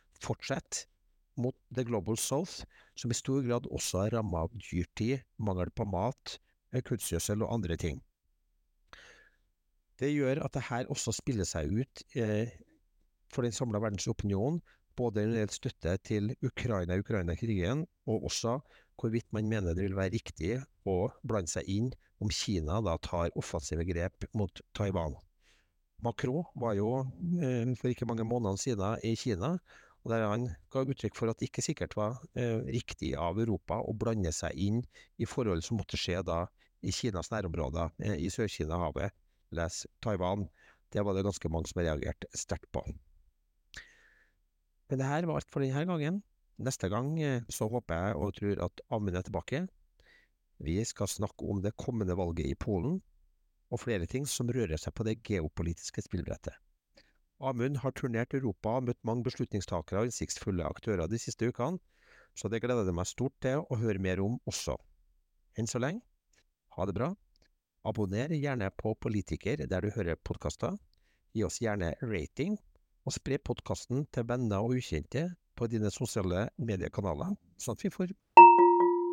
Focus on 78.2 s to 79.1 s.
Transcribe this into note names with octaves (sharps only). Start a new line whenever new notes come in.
F4 A#5
F4
F4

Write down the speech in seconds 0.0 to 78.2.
fortsette mot The Global South, som i stor grad også er rammet av dyrtid, mangel på mat, eh, kunstgjødsel og andre ting. Det gjør at det her også spiller seg ut eh, for den samla verdensopinionen, både når det gjelder støtte til Ukraina Ukraina-krigen, og også hvorvidt man mener det vil være riktig å blande seg inn om Kina da tar offensive grep mot Taiwan. Macron var jo eh, for ikke mange måneder siden i Kina, og der han ga uttrykk for at det ikke sikkert var eh, riktig av Europa å blande seg inn i forhold som måtte skje da i Kinas nærområder, eh, i Sør-Kina-havet les Taiwan. Det var det ganske mange som reagerte sterkt på. Men det her var alt for denne gangen. Neste gang eh, så håper jeg og tror at Amund er tilbake. Vi skal snakke om det kommende valget i Polen, og flere ting som rører seg på det geopolitiske spillbrettet. Amund har turnert Europa og møtt mange beslutningstakere og innsiktsfulle aktører de siste ukene, så det gleder jeg meg stort til å høre mer om også. Enn så lenge, ha det bra. Abonner gjerne på Politiker der du hører podkaster. Gi oss gjerne rating, og spre podkasten til venner og ukjente på dine sosiale mediekanaler, sånn at vi får